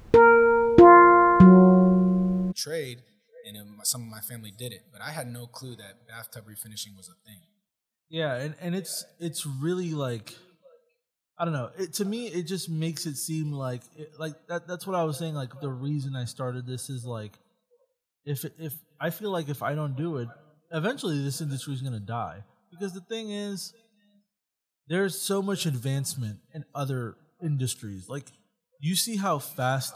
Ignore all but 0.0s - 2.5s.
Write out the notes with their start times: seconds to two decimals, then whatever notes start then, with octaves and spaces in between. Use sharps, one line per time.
0.14 A#4
0.78 F4
1.40 F#3